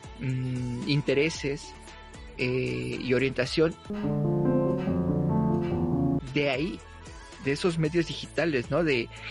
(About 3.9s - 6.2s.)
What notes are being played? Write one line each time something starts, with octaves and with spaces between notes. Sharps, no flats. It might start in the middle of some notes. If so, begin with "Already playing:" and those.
Already playing: G#3
D3
F3
C4
F#3
F2
D3
A3
F3
E2
C#3